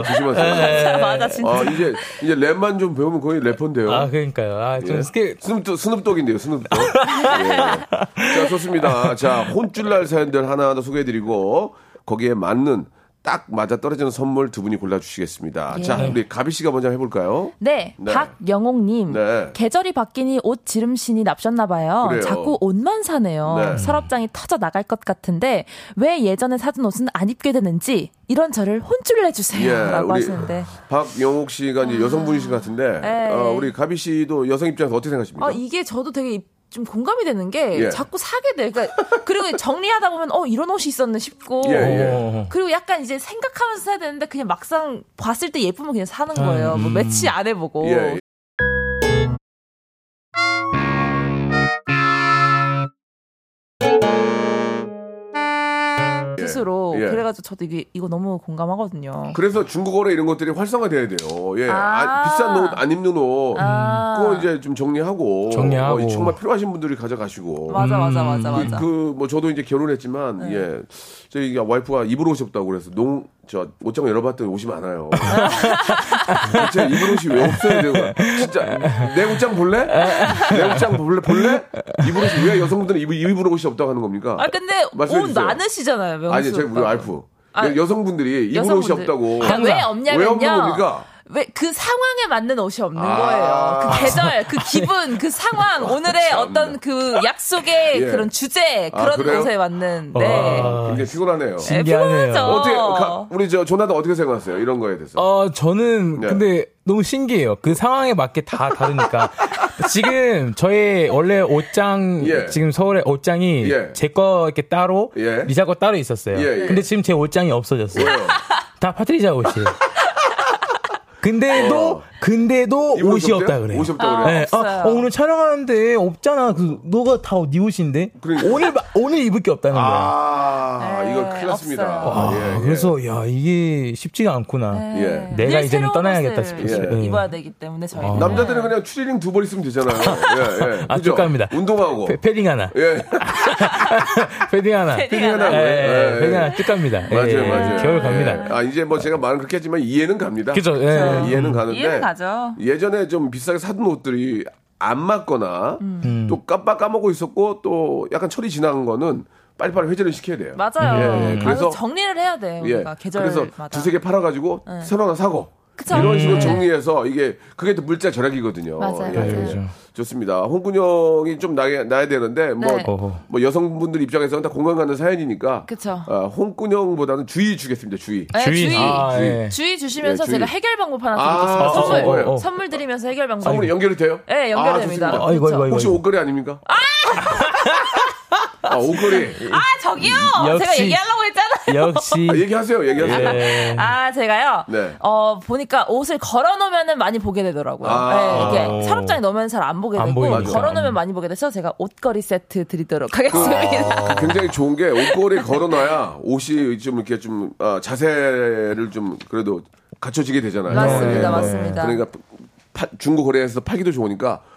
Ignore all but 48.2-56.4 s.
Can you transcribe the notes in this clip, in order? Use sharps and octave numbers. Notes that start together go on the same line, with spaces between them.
C2 B4 G#6
D2 B2 G#4 A4
A2 F5 C#6
C#2 A#3
A#4 D#5 F#5
C#3 F4 E6
B3 C#4 A4
A#2 G#3
D4
C#3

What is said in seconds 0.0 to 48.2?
조심하세요. 예. 맞아, 진짜. 아, 이제, 이제 랩만 좀 배우면 거의 래퍼인데요. 아 그러니까요. 아 좀 예. 스킬 스눕독, 스눕독인데요, 스눕독. 예. 자, 좋습니다. 자, 혼쭐날 사연들 하나하나 소개해드리고, 거기에 맞는 딱 맞아 떨어지는 선물 두 분이 골라주시겠습니다. 자, 우리 가비 씨가 먼저 해볼까요? 네, 네. 박영옥님. 네. 계절이 바뀌니 옷 지름신이 납셨나봐요. 자꾸 옷만 사네요. 네. 서랍장이 터져 나갈 것 같은데 왜 예전에 사둔 옷은 안 입게 되는지 이런 저를 혼쭐 내주세요. 예, 라고 하시는데. 박영옥 씨가 이제 여성분이신 것 같은데, 네. 어, 우리 가비 씨도 여성 입장에서 어떻게 생각하십니까? 아, 이게 저도 되게 좀 공감이 되는 게 예. 자꾸 사게 돼. 그러니까 그리고 정리하다 보면 어 이런 옷이 있었네 싶고. 예, 예. 어. 그리고 약간 이제 생각하면서 사야 되는데 그냥 막상 봤을 때 예쁘면 그냥 사는 거예요. 뭐 매치 안 해보고 음. 예, 예.